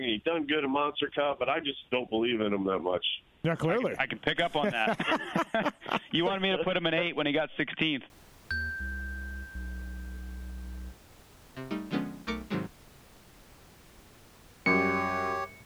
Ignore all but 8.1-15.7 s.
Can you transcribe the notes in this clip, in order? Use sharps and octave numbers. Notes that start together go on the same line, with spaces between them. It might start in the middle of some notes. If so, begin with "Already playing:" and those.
D#2 G6
C2
B1
C3
G3 A3 D#4
D3 F3 G#3 B3 C#4
B1 A3 A#4 D6 C#7
G#2 C3 D#3 F#3 G#3
F#2 G3 G4 C#5 C#7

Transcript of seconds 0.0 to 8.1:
And he's done good in Monster Cup, but I just don't believe in him that much. Yeah, clearly. I can pick up on that. you wanted me to put him in eight when he got 16th.